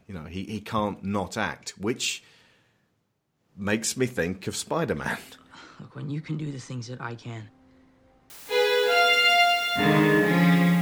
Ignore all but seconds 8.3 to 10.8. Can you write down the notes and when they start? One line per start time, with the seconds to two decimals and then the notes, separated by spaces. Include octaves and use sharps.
8.50 G#4 B4
8.87 F5 F6
9.77 D3 D#3 G#3
10.20 F3 C#4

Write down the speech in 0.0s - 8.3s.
You know, he he can't not act, which makes me think of Spider Man. Look, when you can do the things that I can,